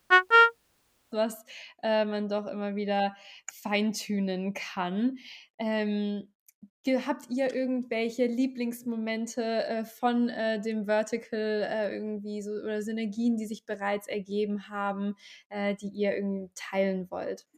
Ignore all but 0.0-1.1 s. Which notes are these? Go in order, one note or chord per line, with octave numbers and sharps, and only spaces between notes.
F#4
A#4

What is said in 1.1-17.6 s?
was äh, man doch immer wieder feintünen kann. Ähm, habt ihr irgendwelche Lieblingsmomente äh, von äh, dem Vertical äh, irgendwie so oder Synergien, die sich bereits ergeben haben, äh, die ihr irgendwie teilen wollt?